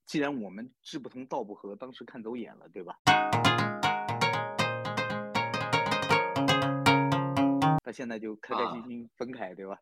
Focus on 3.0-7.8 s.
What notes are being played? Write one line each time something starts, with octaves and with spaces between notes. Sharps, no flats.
G#3 D#4 F#4
A#2
F4 G#4
G#3
G#3 F#4 A#4
A#2
A#4 C#5
G#3
A#2 C5 D#5
G#3
C5 D#5
G#3
A#2 A#4 C#5
C5 D#5
G#3
A#4 C#5
G#3
C5 D#5
D#5
F3 A#4 C#5
C#3
G#4 C5
C#3
C#3 A#4 C#5
F3
C#3
D#3